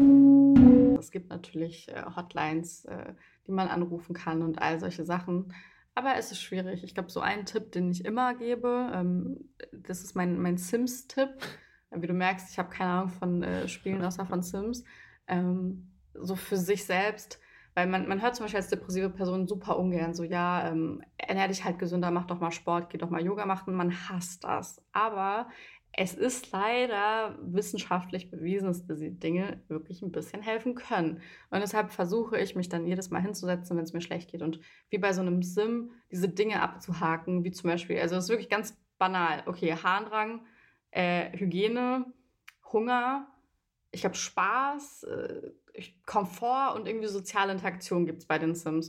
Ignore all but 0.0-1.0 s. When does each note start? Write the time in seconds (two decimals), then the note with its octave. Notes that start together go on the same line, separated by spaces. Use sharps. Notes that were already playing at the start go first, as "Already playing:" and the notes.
Already playing: C#4
0.56 B3